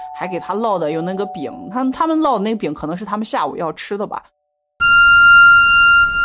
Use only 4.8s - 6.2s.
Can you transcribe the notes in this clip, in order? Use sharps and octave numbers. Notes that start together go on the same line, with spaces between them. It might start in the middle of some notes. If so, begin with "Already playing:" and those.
F6